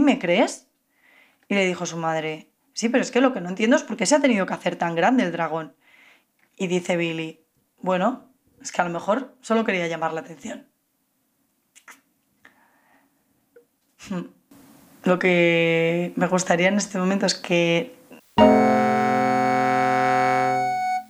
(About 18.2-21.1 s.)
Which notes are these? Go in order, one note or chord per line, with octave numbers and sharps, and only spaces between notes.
C3 A3 C4 D#5 F#5 A#5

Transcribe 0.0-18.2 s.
me crees? Y le dijo a su madre, sí, pero es que lo que no entiendo es por qué se ha tenido que hacer tan grande el dragón. Y dice Billy, bueno, es que a lo mejor solo quería llamar la atención. Hmm. Lo que me gustaría en este momento es que